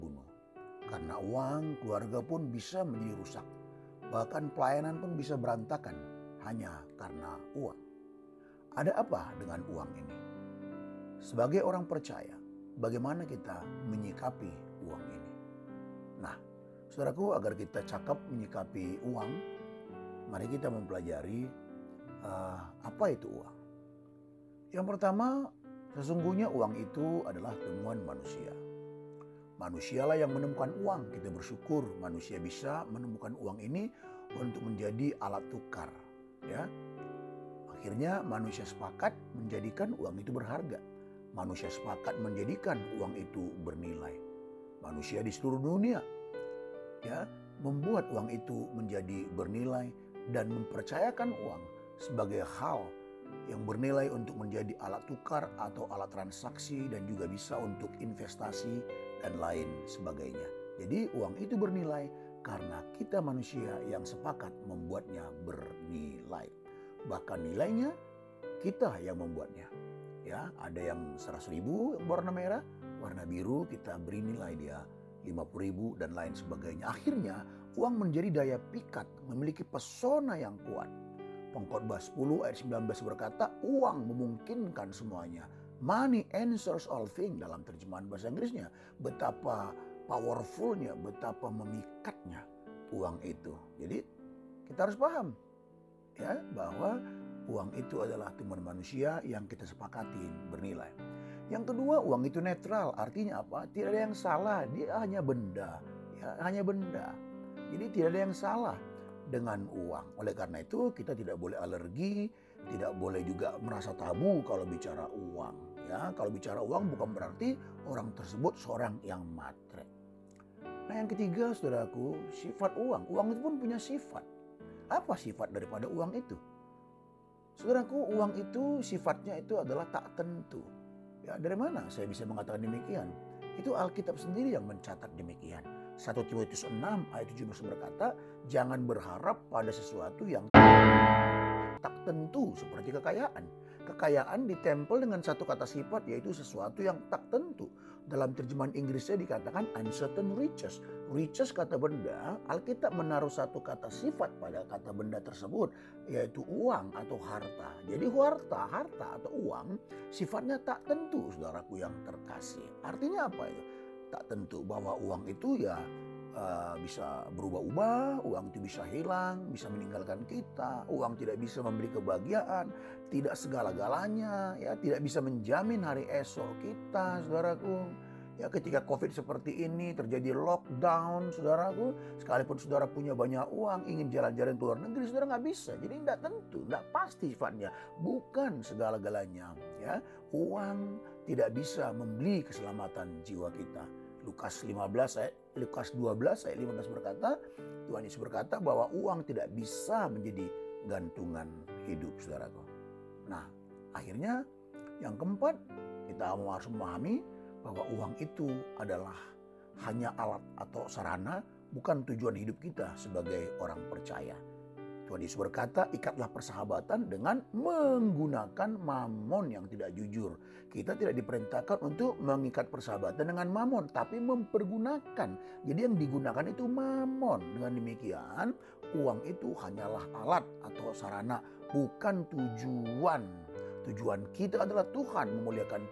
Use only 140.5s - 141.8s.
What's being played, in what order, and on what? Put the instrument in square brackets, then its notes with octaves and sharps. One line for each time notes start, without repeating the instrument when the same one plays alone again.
[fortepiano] C#2 A2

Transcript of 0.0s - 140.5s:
bunuh. Karena uang keluarga pun bisa menjadi rusak Bahkan pelayanan pun bisa berantakan hanya karena uang. Ada apa dengan uang ini? Sebagai orang percaya, bagaimana kita menyikapi uang ini? Nah, saudaraku, agar kita cakap menyikapi uang, mari kita mempelajari uh, apa itu uang. Yang pertama, sesungguhnya uang itu adalah temuan manusia. Manusialah yang menemukan uang. Kita bersyukur manusia bisa menemukan uang ini untuk menjadi alat tukar. Ya, akhirnya manusia sepakat menjadikan uang itu berharga. Manusia sepakat menjadikan uang itu bernilai. Manusia di seluruh dunia, ya, membuat uang itu menjadi bernilai dan mempercayakan uang sebagai hal yang bernilai untuk menjadi alat tukar atau alat transaksi dan juga bisa untuk investasi dan lain sebagainya. Jadi uang itu bernilai karena kita manusia yang sepakat membuatnya bernilai. Bahkan nilainya kita yang membuatnya. Ya, ada yang 100 ribu warna merah, warna biru kita beri nilai dia 50 ribu dan lain sebagainya. Akhirnya uang menjadi daya pikat, memiliki pesona yang kuat. Pengkhotbah 10 ayat 19 berkata, uang memungkinkan semuanya. Money answers all things dalam terjemahan bahasa Inggrisnya. Betapa powerfulnya, betapa memikatnya uang itu. Jadi kita harus paham ya bahwa uang itu adalah teman manusia yang kita sepakatin bernilai. Yang kedua, uang itu netral. Artinya apa? Tidak ada yang salah, dia hanya benda, ya, hanya benda. Jadi tidak ada yang salah dengan uang. Oleh karena itu kita tidak boleh alergi, tidak boleh juga merasa tabu kalau bicara uang. Ya, kalau bicara uang bukan berarti orang tersebut seorang yang matre. Nah yang ketiga saudaraku, sifat uang. Uang itu pun punya sifat. Apa sifat daripada uang itu? Saudaraku, uang itu sifatnya itu adalah tak tentu. Ya, dari mana saya bisa mengatakan demikian? Itu Alkitab sendiri yang mencatat demikian. 1 Timotius 6 ayat 17 berkata, jangan berharap pada sesuatu yang